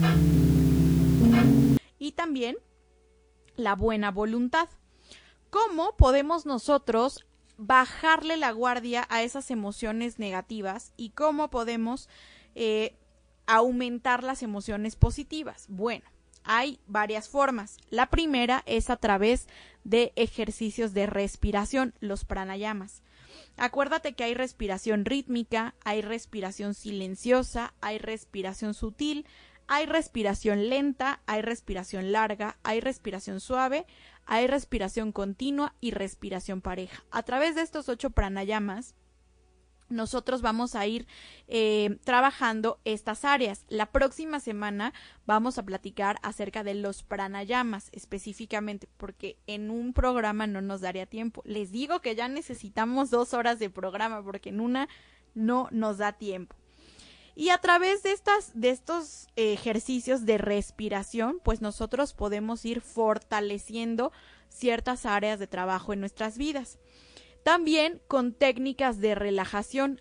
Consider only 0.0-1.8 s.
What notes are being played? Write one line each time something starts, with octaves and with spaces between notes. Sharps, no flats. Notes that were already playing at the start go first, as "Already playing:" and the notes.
Already playing: E3
D2
C3
C3
E3
C3
A#3
C#3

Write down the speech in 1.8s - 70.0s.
y también la buena voluntad. ¿Cómo podemos nosotros bajarle la guardia a esas emociones negativas y cómo podemos eh, aumentar las emociones positivas? Bueno, hay varias formas. La primera es a través de ejercicios de respiración, los pranayamas. Acuérdate que hay respiración rítmica, hay respiración silenciosa, hay respiración sutil, hay respiración lenta, hay respiración larga, hay respiración suave, hay respiración continua y respiración pareja. A través de estos ocho pranayamas, nosotros vamos a ir eh, trabajando estas áreas. La próxima semana vamos a platicar acerca de los pranayamas específicamente, porque en un programa no nos daría tiempo. Les digo que ya necesitamos dos horas de programa, porque en una no nos da tiempo. Y a través de, estas, de estos ejercicios de respiración, pues nosotros podemos ir fortaleciendo ciertas áreas de trabajo en nuestras vidas. También con técnicas de relajación.